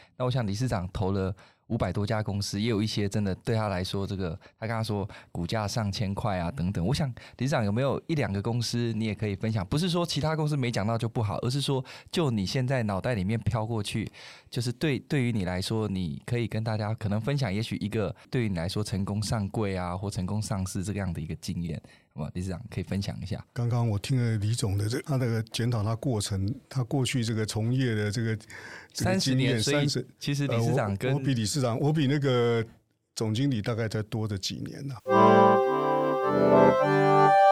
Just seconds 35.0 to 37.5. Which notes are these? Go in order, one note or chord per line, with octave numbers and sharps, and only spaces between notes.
A2 G3 E4 G4 C5
D3 C4 E4
E2 C3 E3 G3 D4 A4 D5
C5 E5
D3 G3 D4 D5 G5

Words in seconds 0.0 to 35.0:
那我想理事长投了。五百多家公司，也有一些真的对他来说，这个他刚刚说股价上千块啊等等。我想理事长有没有一两个公司，你也可以分享？不是说其他公司没讲到就不好，而是说就你现在脑袋里面飘过去，就是对对于你来说，你可以跟大家可能分享，也许一个对于你来说成功上柜啊或成功上市这样的一个经验。好吧，理事长可以分享一下。刚刚我听了李总的这他那个检讨他过程，他过去这个从业的这个三十年，三十其实理事长跟、呃、我，我比理事长，我比那个总经理大概再多的几年了。